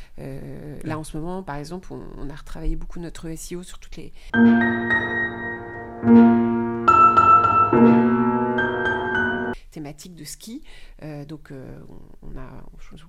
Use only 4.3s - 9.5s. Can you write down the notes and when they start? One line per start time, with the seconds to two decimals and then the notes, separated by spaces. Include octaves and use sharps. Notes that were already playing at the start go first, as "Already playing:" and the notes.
4.34 A#2 A#3 G6
4.61 A#6
4.90 A#6
6.03 A#2 A#3
6.88 E6
7.17 E6
7.44 E6
7.73 B2 A#3
8.58 G6
8.85 G6
9.15 F#6